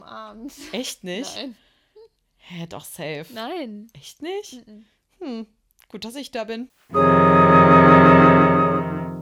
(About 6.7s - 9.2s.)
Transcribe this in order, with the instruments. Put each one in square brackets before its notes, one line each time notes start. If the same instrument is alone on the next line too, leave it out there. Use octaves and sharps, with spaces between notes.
[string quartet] F2 C3 D#3 [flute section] G#4 C#5 D#6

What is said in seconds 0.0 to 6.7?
Abend. Echt nicht? Nein. Hä, doch safe. Nein. Echt nicht? Nein. Hm. Gut, dass ich da bin.